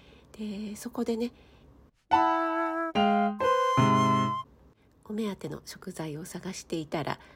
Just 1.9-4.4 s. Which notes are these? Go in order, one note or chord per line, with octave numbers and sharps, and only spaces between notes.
E4 F#5 A5 B5
G#3 F5 G5 F7
B4 C5 C6
G#2 C3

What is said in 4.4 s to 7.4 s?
お目当ての食材を探していたら